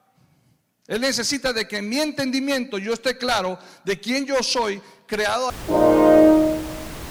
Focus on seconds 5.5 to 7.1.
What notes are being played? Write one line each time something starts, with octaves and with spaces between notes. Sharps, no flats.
A#2 F3 G#3 D#4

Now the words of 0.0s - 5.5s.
Él necesita de que en mi entendimiento yo esté claro de quién yo soy, creado